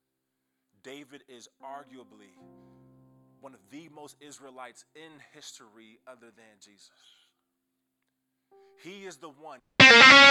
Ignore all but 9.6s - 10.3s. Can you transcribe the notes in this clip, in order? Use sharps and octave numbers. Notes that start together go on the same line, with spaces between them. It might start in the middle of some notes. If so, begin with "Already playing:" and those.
C4
A#3
C4
C#4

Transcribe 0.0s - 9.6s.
David is arguably one of the most Israelites in history other than Jesus. He is the one.